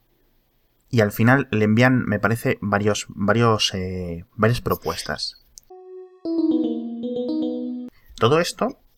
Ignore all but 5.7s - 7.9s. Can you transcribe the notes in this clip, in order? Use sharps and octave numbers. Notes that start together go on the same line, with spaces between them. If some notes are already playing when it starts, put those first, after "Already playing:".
Already playing: F#4
E4
D#4
B3
A#3
B3
B3
D#4
B3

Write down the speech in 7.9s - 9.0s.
Todo esto